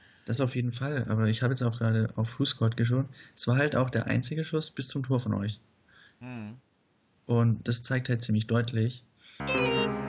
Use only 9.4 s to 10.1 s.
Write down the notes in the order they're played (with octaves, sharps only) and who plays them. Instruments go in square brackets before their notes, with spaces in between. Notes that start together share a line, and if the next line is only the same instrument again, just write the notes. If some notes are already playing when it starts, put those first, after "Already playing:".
Already playing: [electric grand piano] C#2
[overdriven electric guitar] C5
[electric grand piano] C3 [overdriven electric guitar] B4
[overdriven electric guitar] A#4
[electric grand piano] G#3